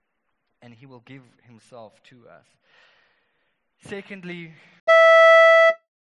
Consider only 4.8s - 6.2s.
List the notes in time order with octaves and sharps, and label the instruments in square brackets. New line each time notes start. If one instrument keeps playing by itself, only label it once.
[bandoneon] E5